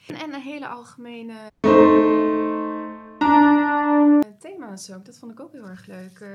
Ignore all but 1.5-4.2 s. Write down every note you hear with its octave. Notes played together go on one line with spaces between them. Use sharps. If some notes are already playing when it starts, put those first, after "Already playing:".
A3 D#4 C5
D4 A#5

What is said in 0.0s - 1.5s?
En, en een hele algemene